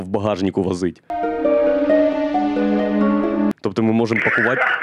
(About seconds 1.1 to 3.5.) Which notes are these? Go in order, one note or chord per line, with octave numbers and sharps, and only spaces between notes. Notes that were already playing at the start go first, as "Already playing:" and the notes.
Already playing: D#4 F5
A#4
C#4
D5
D4 B4
D#5
A5
G#3 F#5
B4
D#5
C#4
E4